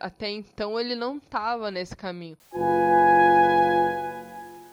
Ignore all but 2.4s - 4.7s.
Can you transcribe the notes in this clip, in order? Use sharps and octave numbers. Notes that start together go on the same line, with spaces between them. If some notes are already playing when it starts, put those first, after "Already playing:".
F#1 F4 B4 G#5